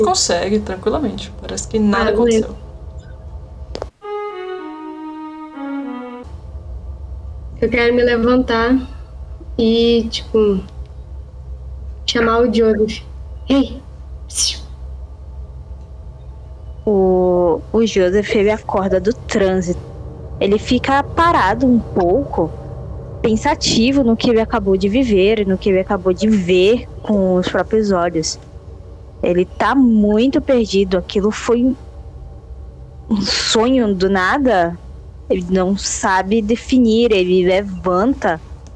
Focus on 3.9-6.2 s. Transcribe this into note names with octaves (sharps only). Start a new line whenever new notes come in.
G#4
F#4
D#4
C#4
B3